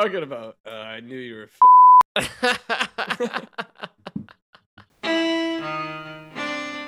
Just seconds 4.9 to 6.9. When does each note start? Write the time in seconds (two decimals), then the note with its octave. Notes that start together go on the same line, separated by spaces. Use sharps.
5.03 E4
5.62 D#3
6.32 C4 D4